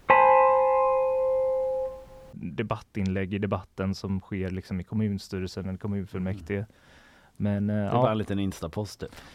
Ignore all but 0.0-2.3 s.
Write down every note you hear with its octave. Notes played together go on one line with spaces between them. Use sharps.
C5 G#5 A5 B5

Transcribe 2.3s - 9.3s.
debattinlägg i debatten som sker liksom i kommunstyrelsen eller kommunfullmäktige. Men eh, Det är bara en ja, liten instapost typ.